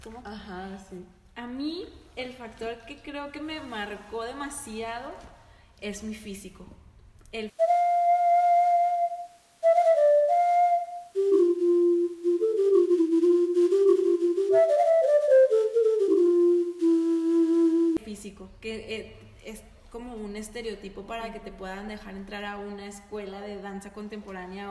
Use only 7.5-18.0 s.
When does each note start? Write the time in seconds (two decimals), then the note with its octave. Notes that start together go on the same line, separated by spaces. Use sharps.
7.59 E5
7.67 F5
9.64 E5
9.75 F5
9.85 E5
9.96 D5
10.29 F5
11.16 G4
11.33 E4
11.37 F4
11.59 F4
12.25 F4
12.41 A4
12.57 G4
12.74 F4
12.90 F4
12.97 E4
13.11 E4
13.22 F4
13.55 F4
13.71 G4
13.87 F4
13.96 G4
14.04 F4
14.20 F4
14.36 G4
14.52 E5
14.69 D5
14.78 F5
14.85 E5
15.03 C5
15.07 D5
15.21 D5
15.29 C5
15.50 A4
15.74 A#4
15.83 A4
16.00 G4
16.09 E4
16.16 F4
16.81 E4